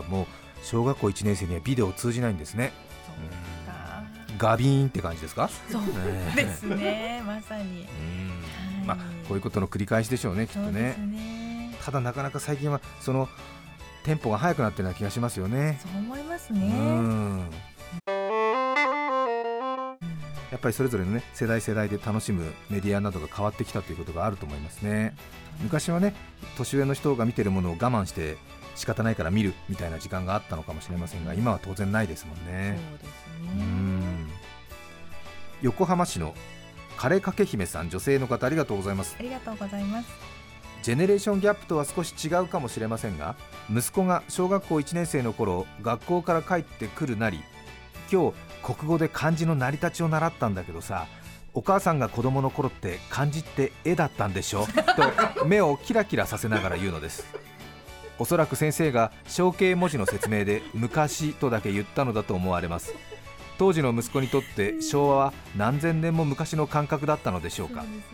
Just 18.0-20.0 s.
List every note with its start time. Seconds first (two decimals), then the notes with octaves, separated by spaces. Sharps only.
18.07 G3
18.30 A3
18.54 C4
18.76 D4
18.85 C4
18.93 D4
19.09 C4
19.26 A#3
19.44 A#3
19.60 C4
19.77 C4